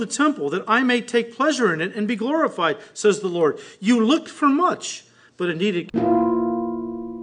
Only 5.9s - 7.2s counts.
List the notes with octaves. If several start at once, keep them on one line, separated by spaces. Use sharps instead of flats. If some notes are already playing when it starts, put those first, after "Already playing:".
A#3 E4 F4